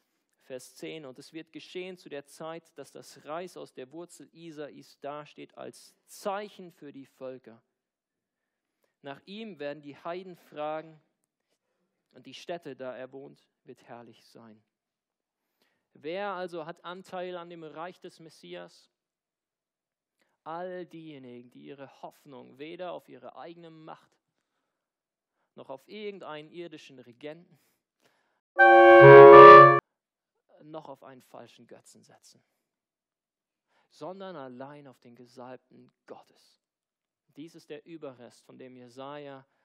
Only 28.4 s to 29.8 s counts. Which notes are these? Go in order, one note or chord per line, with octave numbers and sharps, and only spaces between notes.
F4 C#5 G5
C#3
D5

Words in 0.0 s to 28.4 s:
Vers 10. Und es wird geschehen zu der Zeit, dass das Reis aus der Wurzel Isais dasteht als Zeichen für die Völker. Nach ihm werden die Heiden fragen, und die Stätte, da er wohnt, wird herrlich sein. Wer also hat Anteil an dem Reich des Messias? All diejenigen, die ihre Hoffnung weder auf ihre eigene Macht noch auf irgendeinen irdischen Regenten